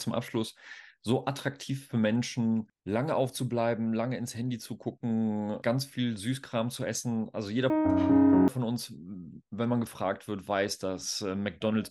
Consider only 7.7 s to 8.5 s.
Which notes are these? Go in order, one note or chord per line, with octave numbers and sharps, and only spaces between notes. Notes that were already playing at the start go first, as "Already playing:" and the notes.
Already playing: D#4
F#2
C#3
F#3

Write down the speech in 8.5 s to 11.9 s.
von uns, wenn man gefragt wird, weiß, dass äh, McDonald's,